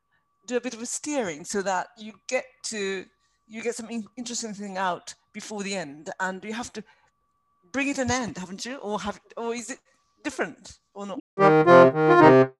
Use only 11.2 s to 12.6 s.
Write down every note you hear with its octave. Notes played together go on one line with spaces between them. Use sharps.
D#3 G3 G4
C3 F3 F4
D#3
F4
C3 D#3 D#4